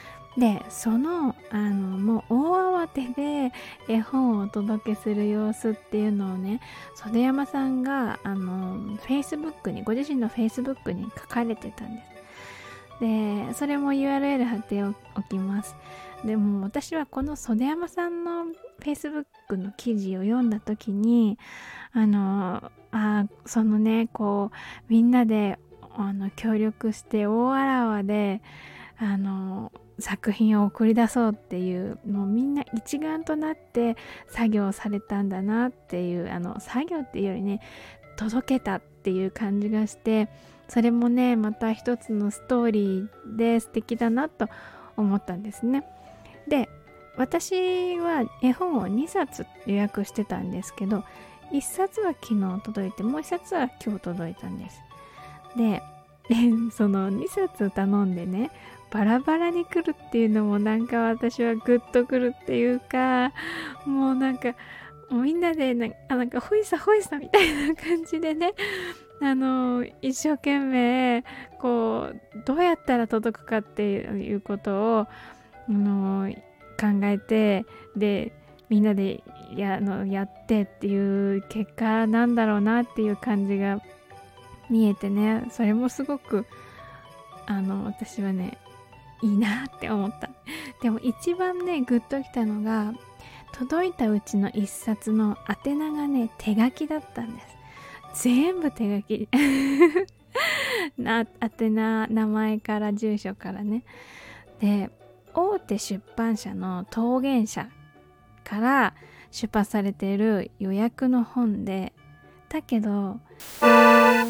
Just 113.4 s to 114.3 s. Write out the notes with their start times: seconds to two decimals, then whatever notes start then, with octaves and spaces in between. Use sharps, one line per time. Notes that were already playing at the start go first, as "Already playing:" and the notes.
113.63 A#3 B4 D5 A5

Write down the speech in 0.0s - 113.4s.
でそのあのもう大慌てで絵本をお届けする様子っていうのをね 袖山さんがあの Facebook にご自身の Facebook に書かれてたんです。でそれも URL 貼ってお きます。でも私はこの袖山さんの Facebook の記事を読んだ時に あのあそのねこうみんなであの協力して大あらわであの作品を送り出そうっていうもうみんな一丸となって作業されたんだなっていうあの作業っていうよりね届けたっていう感じがしてそれもねまた一つのストーリーで素敵だなと思ったんですね。で 私は絵本を2冊予約してたんですけど 1冊は昨日届いてもう1冊は今日届いたんです。で その2冊頼んでね バラバラに来るっていうのもなんか私はグッとくるっていうかもうなんかみんなでなんかなんかほいさほいさみたいな感じでね。あの一生懸命こうどうやったら届くかっていうことをあの考えてでみんなでやのやってっていう結果なんだろうなっていう感じが見えてね。それもすごくあの私はねいいなって思った。でも一番ねグッときたのが届いたうちの一冊の宛名がね手書きだったんです。全部手書き。な宛名名前から住所からね。で大手出版社の桃源社から出版されている予約の本でだけど